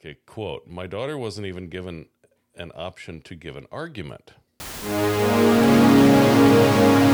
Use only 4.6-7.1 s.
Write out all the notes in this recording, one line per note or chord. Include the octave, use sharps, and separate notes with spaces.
G#2 G#3
A#2 A#3
C#3 C#4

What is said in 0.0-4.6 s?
Okay, quote, my daughter wasn't even given an option to give an argument,